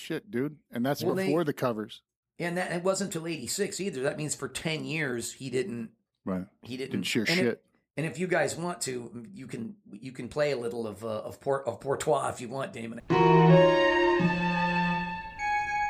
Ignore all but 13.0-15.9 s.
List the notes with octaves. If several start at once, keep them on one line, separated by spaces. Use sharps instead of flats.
E3 F4 F#4 A#4
D#4 C#5 A#5
F3 A5
G#5 C#7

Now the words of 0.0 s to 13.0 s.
Shit, dude. And that's Well, before they- the covers. And that it wasn't until 86 either. That means for 10 years, he didn't, Right. he didn't, Didn't share and shit. If, and if you guys want to, you can, you can play a little of, uh, of port, of Pour Toi if you want, Damon.